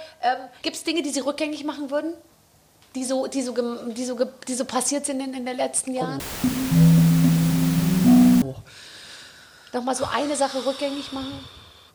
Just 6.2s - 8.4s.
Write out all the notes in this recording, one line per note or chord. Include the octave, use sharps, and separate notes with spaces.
C4
E3
C4
C4
F#3
F#3
B3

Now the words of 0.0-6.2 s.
ähm, gibt es Dinge, die Sie rückgängig machen würden? Die so, die so, die so, die so passiert sind in, in den letzten Jahren?